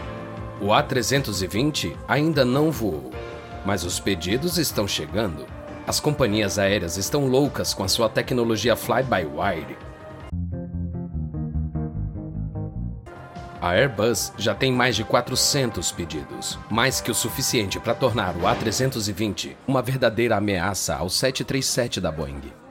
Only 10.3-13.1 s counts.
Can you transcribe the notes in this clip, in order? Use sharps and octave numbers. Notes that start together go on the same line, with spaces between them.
F2
C3 F3
F2
C3 F3
D#2
D#3 A#3
D#2
D#3 A#3
G#1
G#2 D#3
G#1
G#2 D#3
A#1